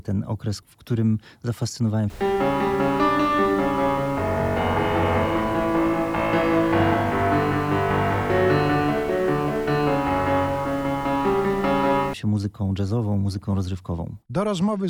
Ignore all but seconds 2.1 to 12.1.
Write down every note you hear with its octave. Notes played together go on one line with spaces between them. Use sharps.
G3
C#3
G3
C#3
D4
D4
G3
C#3
C#3
C#3
F#1
F#1
E2
F#1
E2
A2
A2
E3
A1
E3
A1
E3
A2
G1
G1
G2
D3
D3
G2
G1
G1
F#3
D3
D3
A3
F#3
D3
A3
D3
C#3
F#2
C#3
C#3
C#3
C#3
C#3
G3
G3
C#3
C#3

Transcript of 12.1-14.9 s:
się muzyką jazzową, muzyką rozrywkową. Do rozmowy